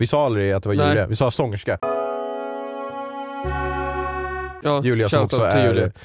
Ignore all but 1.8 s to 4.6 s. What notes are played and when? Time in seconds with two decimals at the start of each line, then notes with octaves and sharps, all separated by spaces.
1.83 B3 C#4 G#4 E5 D#6
3.44 C#2 F#4